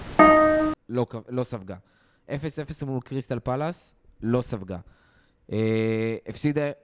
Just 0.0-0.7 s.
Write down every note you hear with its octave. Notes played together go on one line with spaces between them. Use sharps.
D#4